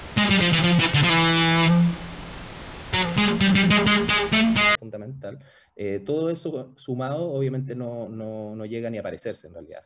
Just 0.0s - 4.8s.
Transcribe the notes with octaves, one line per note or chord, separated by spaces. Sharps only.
G#3
G3
F3
E3
F3
E3
D3
F3
E3
F#3
G#3
G3
G3
G#3
G#3
G#3
A3
G#3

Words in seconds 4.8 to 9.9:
fundamental. Eh, todo eso sumado, obviamente, no, no, no, llega ni a parecerse en realidad.